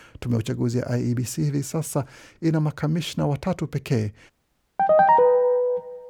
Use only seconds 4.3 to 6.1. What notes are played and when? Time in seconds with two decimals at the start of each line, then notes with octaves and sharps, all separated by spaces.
4.80 G5
4.89 D#5
4.99 G5
5.09 A#5
5.18 B4